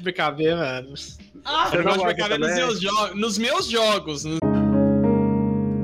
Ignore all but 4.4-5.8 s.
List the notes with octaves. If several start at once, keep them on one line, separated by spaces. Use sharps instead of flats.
F2 C#3 G#3 D#4
C#4
A#3